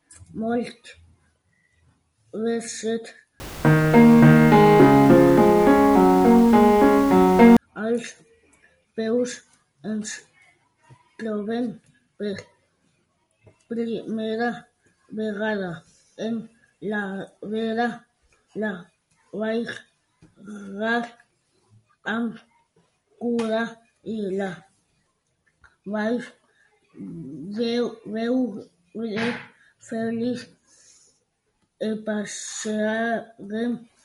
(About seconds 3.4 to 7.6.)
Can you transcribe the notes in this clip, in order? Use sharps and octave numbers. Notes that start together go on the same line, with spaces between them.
D#3
A#3
D#3
G#3
C#3
F3
G#3
C#4
F#3
A#3
G#3
C#4
F#3
A#3